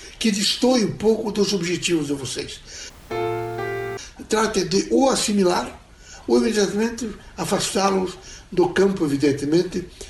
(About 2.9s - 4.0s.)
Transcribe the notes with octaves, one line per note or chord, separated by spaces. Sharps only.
A#2 F4 A4
G4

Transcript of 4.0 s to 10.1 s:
Tratem de ou assimilar ou imediatamente afastá-los do campo, evidentemente,